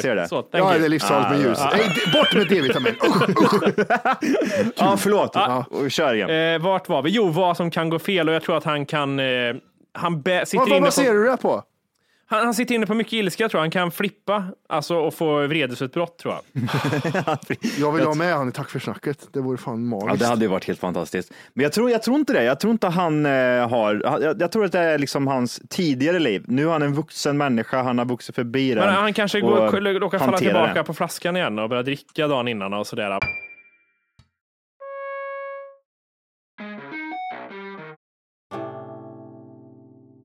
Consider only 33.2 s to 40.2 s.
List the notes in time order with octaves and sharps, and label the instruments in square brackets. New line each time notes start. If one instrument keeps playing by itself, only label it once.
[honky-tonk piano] D7
[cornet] C#5
[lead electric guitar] G#3
C#3
D#4
F#5
B1
G3
D#3
[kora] A2 C3 C#4 D4